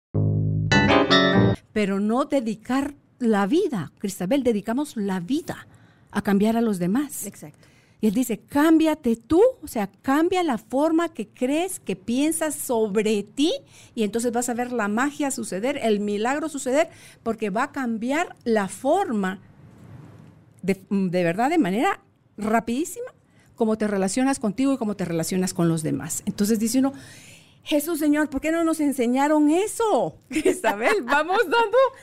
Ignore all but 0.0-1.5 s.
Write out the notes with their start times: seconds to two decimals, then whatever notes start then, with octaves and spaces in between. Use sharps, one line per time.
0.15 G#1
0.72 C#2 G2 A5 F#6 B6
0.88 C#4 D4 E4 G4 G#4 C5
1.09 C#3 F#3 D5 E5 A6 A#6
1.33 A#1 G2 G3